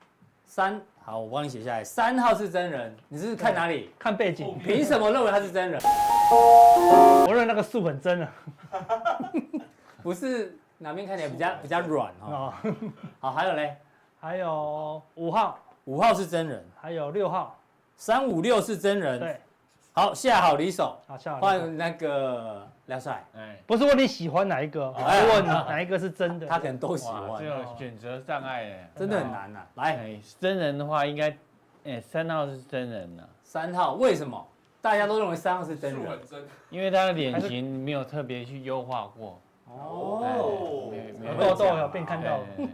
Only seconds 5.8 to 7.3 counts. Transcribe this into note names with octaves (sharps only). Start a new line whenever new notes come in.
G#5
A#5
A#3
F4 A5
F#3 C#4 G#4 D6